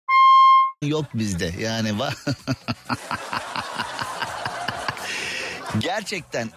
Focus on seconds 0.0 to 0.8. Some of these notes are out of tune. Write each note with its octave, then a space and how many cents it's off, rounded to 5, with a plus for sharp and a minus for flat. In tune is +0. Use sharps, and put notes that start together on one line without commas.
C6 +25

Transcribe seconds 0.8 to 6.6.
yok bizde yani var. Gerçekten